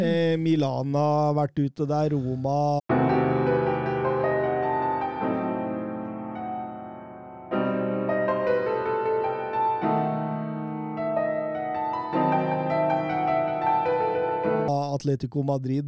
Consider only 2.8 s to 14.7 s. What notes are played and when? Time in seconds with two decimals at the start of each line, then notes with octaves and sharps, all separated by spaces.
2.89 E2 C3 D#3 A3 C4 F#4
3.09 G4
3.46 B4
3.66 G4
3.86 G4
4.05 C5
4.24 D#5
4.43 F#5
4.63 A5
4.82 A5
5.01 G5
5.21 A2 F#3 A3 C4 D#4
6.35 F#5
7.51 B2 G3 C4 D#4
8.09 D#5
8.28 C5
8.47 B4
8.66 A4
8.86 A4
9.05 A4
9.24 G5
9.53 A5
9.82 D#3 A3 D#4 F#5
10.97 E5
11.17 D#5
11.55 F#5
11.74 A5
11.93 B5
12.13 D#3 F#3 C4 D#4 A5
12.32 G5
12.51 G5
12.70 E5
12.90 G5
13.09 F#5
13.28 E5
13.48 F#5
13.62 A5
13.67 G5
13.85 B4
14.00 A4
14.15 B4
14.29 A4
14.43 D#3 A3 B4